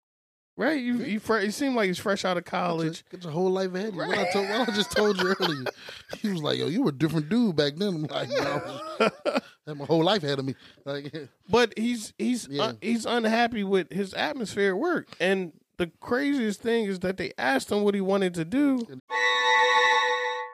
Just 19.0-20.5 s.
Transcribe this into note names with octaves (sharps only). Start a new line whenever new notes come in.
B4 A5 C#6 A#6 B6